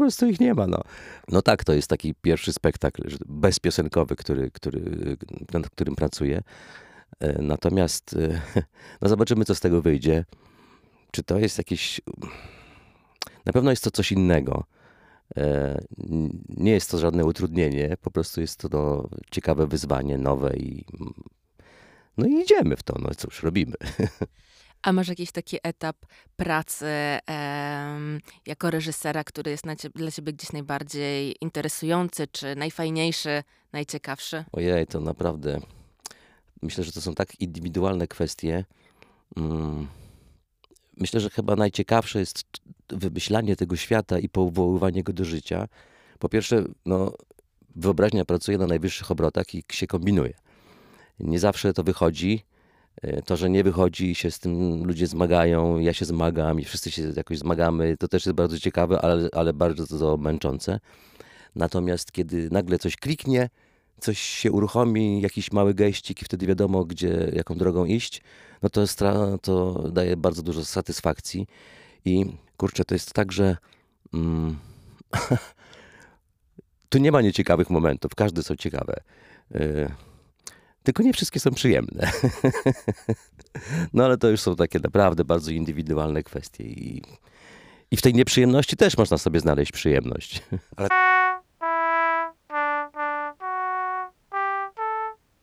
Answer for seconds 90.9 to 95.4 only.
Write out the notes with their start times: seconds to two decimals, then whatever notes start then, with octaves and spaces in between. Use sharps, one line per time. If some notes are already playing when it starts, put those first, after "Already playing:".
Already playing: F#4
91.62 E4
92.52 D4
92.97 D4
93.42 F#4
94.33 G4
94.78 A4